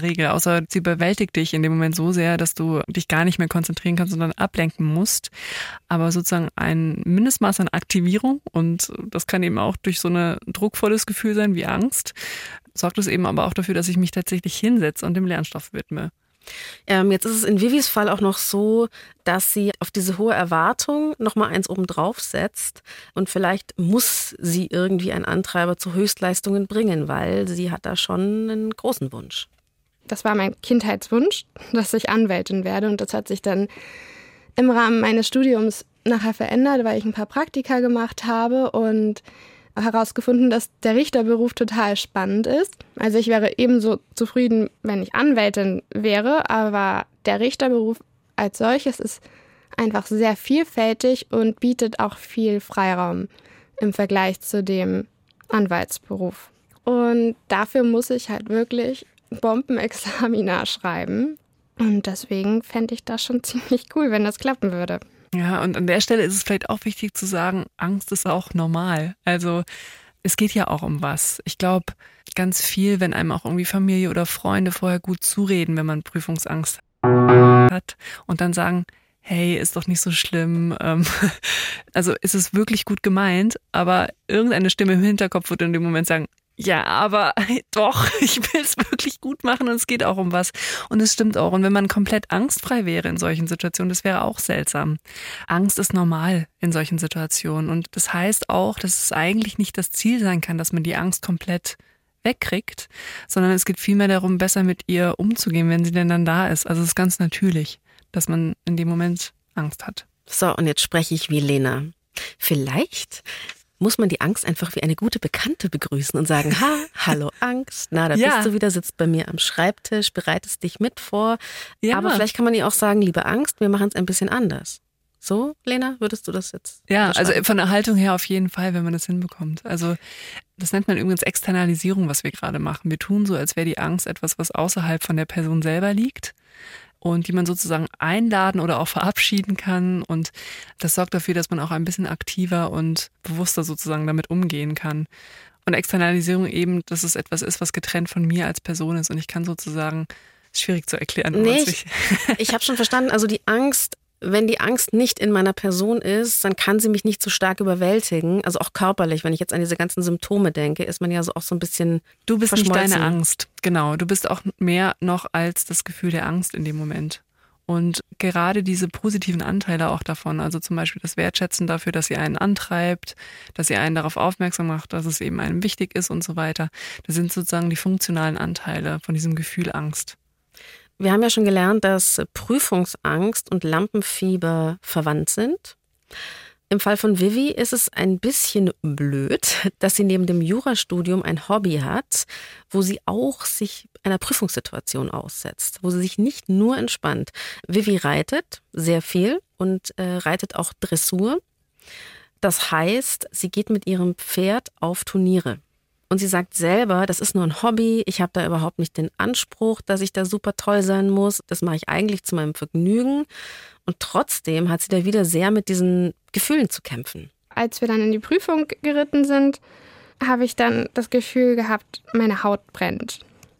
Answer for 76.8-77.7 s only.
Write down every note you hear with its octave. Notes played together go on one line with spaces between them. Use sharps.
B2
B2